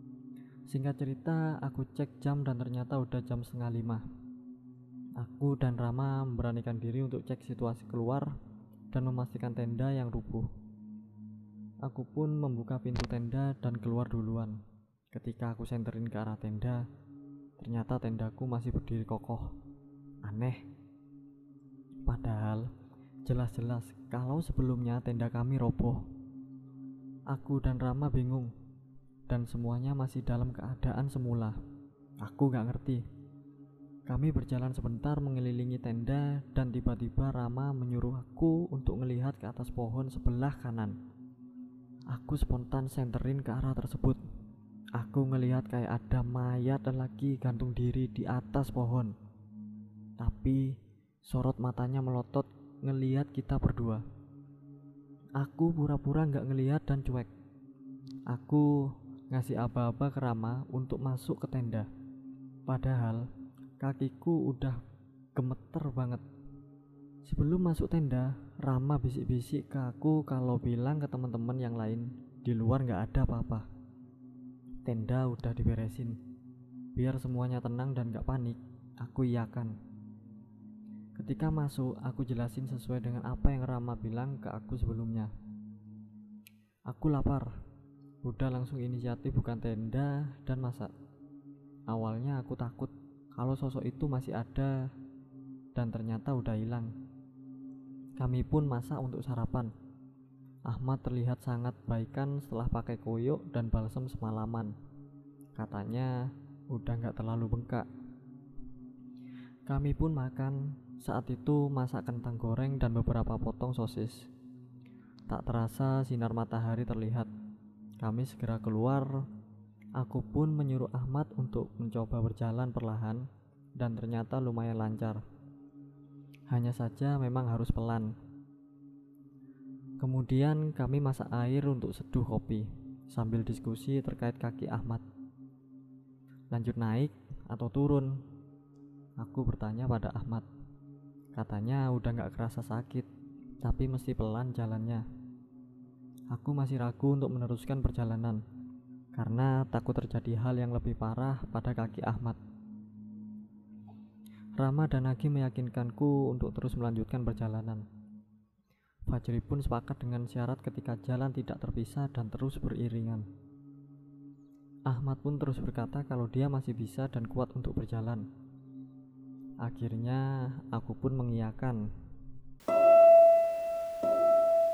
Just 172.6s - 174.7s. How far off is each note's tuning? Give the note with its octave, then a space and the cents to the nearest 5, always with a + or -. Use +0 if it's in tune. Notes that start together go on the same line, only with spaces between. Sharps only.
E5 +25
E5 +15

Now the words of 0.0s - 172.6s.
Singkat cerita, aku cek jam dan ternyata udah jam setengah lima. Aku dan Rama memberanikan diri untuk cek situasi keluar dan memastikan tenda yang rubuh. Aku pun membuka pintu tenda dan keluar duluan. Ketika aku senterin ke arah tenda, ternyata tendaku masih berdiri kokoh. Aneh. Padahal jelas-jelas kalau sebelumnya tenda kami roboh. Aku dan Rama bingung dan semuanya masih dalam keadaan semula. Aku gak ngerti. Kami berjalan sebentar mengelilingi tenda dan tiba-tiba Rama menyuruh aku untuk melihat ke atas pohon sebelah kanan. Aku spontan senterin ke arah tersebut. Aku ngelihat kayak ada mayat lagi gantung diri di atas pohon. Tapi sorot matanya melotot ngelihat kita berdua. Aku pura-pura nggak ngelihat dan cuek. Aku ngasih aba-aba ke Rama untuk masuk ke tenda. Padahal kakiku udah gemeter banget. Sebelum masuk tenda, Rama bisik-bisik ke aku kalau bilang ke teman-teman yang lain di luar nggak ada apa-apa. Tenda udah diberesin. Biar semuanya tenang dan gak panik, aku iyakan. Ketika masuk, aku jelasin sesuai dengan apa yang Rama bilang ke aku sebelumnya. Aku lapar, Buddha langsung inisiatif bukan tenda dan masak. Awalnya aku takut kalau sosok itu masih ada dan ternyata udah hilang. Kami pun masak untuk sarapan. Ahmad terlihat sangat baikan setelah pakai koyok dan balsam semalaman. Katanya udah nggak terlalu bengkak. Kami pun makan. Saat itu masak kentang goreng dan beberapa potong sosis. Tak terasa sinar matahari terlihat. Kami segera keluar. Aku pun menyuruh Ahmad untuk mencoba berjalan perlahan dan ternyata lumayan lancar. Hanya saja memang harus pelan. Kemudian kami masak air untuk seduh kopi sambil diskusi terkait kaki Ahmad. Lanjut naik atau turun? Aku bertanya pada Ahmad. Katanya udah gak kerasa sakit, tapi mesti pelan jalannya. Aku masih ragu untuk meneruskan perjalanan karena takut terjadi hal yang lebih parah pada kaki Ahmad. Rama dan Agi meyakinkanku untuk terus melanjutkan perjalanan. Fajri pun sepakat dengan syarat ketika jalan tidak terpisah dan terus beriringan. Ahmad pun terus berkata kalau dia masih bisa dan kuat untuk berjalan. Akhirnya aku pun mengiyakan